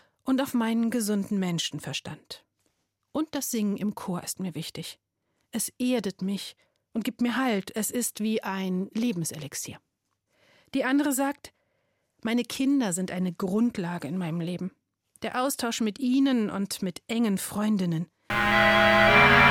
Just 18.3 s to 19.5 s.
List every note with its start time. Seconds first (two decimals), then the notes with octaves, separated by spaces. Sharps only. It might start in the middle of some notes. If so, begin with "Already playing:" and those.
Already playing: A#2 G#3
18.51 E5
19.06 E2 C#3 G3 A#3 G5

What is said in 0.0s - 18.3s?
und auf meinen gesunden Menschenverstand. Und das Singen im Chor ist mir wichtig. Es erdet mich und gibt mir Halt, es ist wie ein Lebenselixier. Die andere sagt, meine Kinder sind eine Grundlage in meinem Leben. Der Austausch mit ihnen und mit engen Freundinnen,